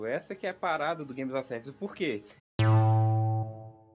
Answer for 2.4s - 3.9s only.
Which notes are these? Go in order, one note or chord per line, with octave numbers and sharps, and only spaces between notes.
A2